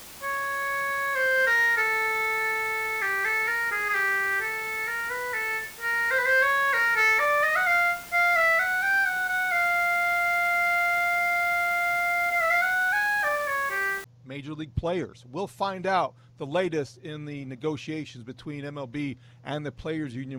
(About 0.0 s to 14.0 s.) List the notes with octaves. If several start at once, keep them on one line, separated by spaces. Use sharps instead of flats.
C#5
C5
A#4
A4
G4
A4
A#4
G#4
G#4
G4
A4
A#4
B4
A4
A#4
C5
B4
C5
C#5
A#4
A4
D5
D#5
F#5
F5
F5
E5
F#5
G5
F#5
F#5
F5
F5
E5
F5
F#5
G#5
D5
D5
C#5
G4